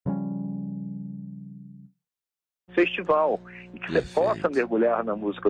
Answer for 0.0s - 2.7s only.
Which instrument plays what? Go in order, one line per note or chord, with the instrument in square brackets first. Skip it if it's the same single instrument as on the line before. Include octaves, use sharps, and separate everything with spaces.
[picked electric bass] C#3 F3 G3 C#4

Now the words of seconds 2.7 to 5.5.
festival e que Perfeito. você possa mergulhar na música